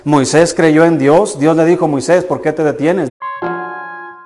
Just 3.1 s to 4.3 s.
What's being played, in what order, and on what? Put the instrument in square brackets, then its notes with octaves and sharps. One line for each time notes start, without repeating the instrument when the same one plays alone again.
[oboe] C#5 [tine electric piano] C6
[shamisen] D3 F#3 F#4 [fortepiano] F3 [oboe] G#5 [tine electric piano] C6 F6